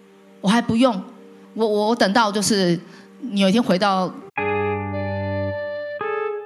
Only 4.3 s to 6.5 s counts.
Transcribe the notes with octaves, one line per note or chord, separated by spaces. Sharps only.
G2 D4 G#4 G#5
D5
G#4 A4